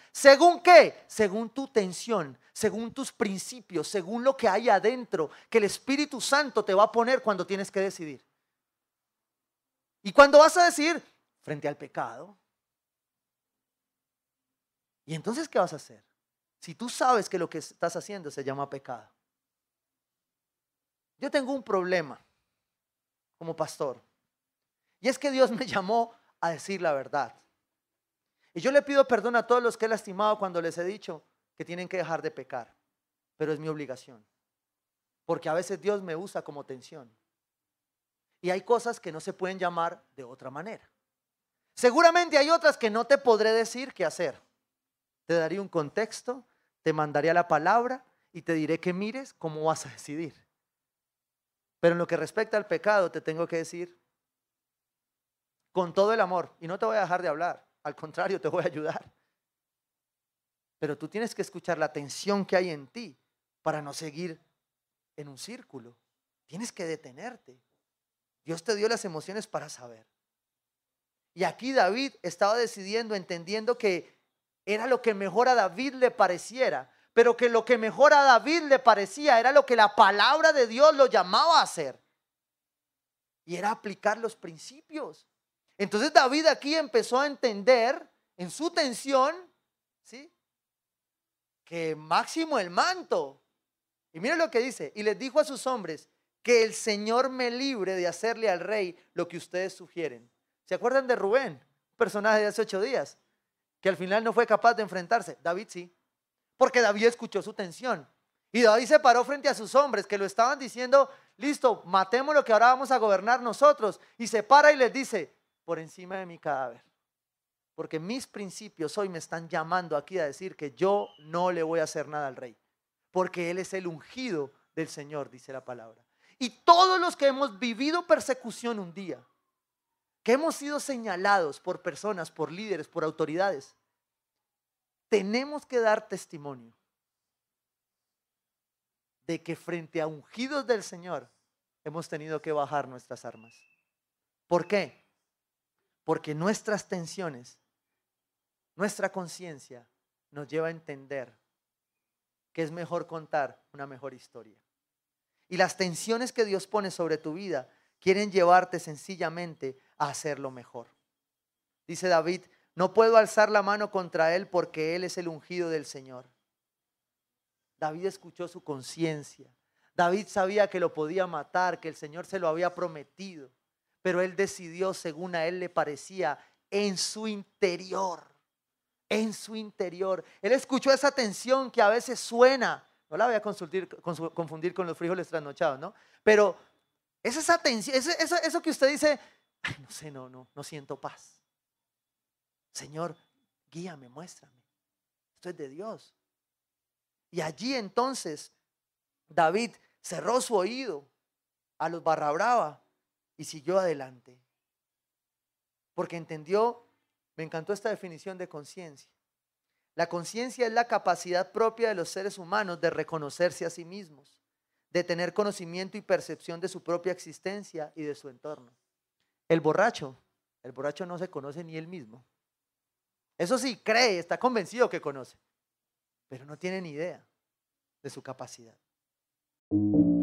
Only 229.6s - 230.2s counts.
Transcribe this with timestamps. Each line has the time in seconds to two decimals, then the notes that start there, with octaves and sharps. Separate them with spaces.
229.71 G#2
229.94 A#1